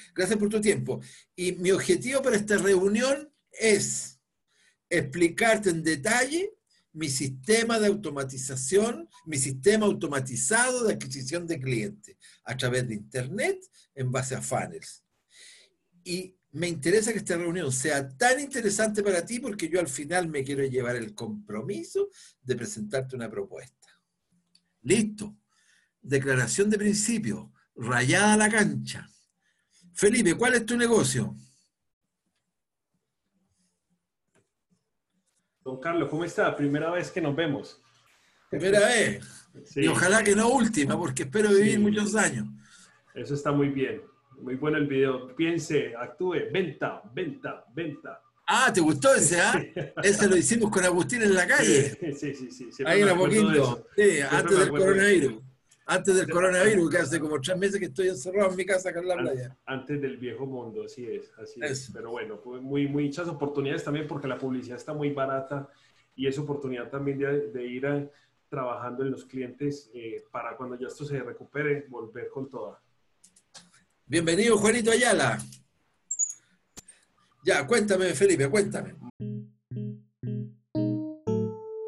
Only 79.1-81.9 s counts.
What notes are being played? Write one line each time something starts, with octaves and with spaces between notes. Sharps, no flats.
B2 G#3
B2
G#3
B2 G#3
B2 G#3 D#4
A2 F#3 A3 A4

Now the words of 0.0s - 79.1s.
Gracias por tu tiempo. Y mi objetivo para esta reunión es explicarte en detalle mi sistema de automatización, mi sistema automatizado de adquisición de clientes a través de Internet en base a funnels. Y me interesa que esta reunión sea tan interesante para ti porque yo al final me quiero llevar el compromiso de presentarte una propuesta. Listo. Declaración de principio, rayada la cancha. Felipe, ¿cuál es tu negocio? Don Carlos, ¿cómo está? Primera vez que nos vemos. Primera vez. Sí. Y ojalá que no última, porque espero vivir sí. muchos años. Eso está muy bien. Muy bueno el video. Piense, actúe, venta, venta, venta. Ah, ¿te gustó ese, ah? ese lo hicimos con Agustín en la calle. Sí, sí, sí. Ahí era poquito. Sí, antes del coronavirus. Antes del coronavirus, que hace como tres meses que estoy encerrado en mi casa acá en la playa. Antes del viejo mundo, así es, así es. Pero bueno, muy, muchas oportunidades también porque la publicidad está muy barata y es oportunidad también de, de ir a, trabajando en los clientes eh, para cuando ya esto se recupere, volver con toda. Bienvenido, Juanito Ayala. Ya, cuéntame, Felipe, cuéntame.